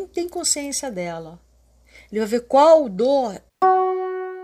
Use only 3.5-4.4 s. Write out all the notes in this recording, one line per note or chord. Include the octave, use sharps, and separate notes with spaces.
F#4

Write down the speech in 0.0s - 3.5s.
tem consciência dela. Ele vai ver qual dor